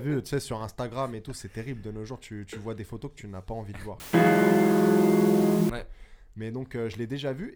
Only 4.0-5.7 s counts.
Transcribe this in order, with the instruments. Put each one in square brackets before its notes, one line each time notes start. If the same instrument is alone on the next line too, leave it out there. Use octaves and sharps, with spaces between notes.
[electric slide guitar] E3 F#3 G#3 F4 F#4